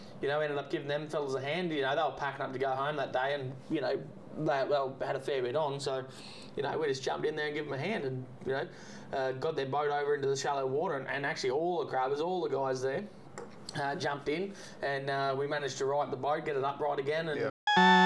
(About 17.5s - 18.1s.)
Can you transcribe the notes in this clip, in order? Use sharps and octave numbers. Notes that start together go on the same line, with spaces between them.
G#5
F#3 A5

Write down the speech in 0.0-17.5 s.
you know ended up giving them fellas a hand. You know they were packing up to go home that day, and you know they well had a fair bit on, so you know we just jumped in there and give them a hand, and you know uh, got their boat over into the shallow water, and, and actually all the crabbers, all the guys there. Uh, jumped in and uh, we managed to right the boat, get it upright again, and Yeah.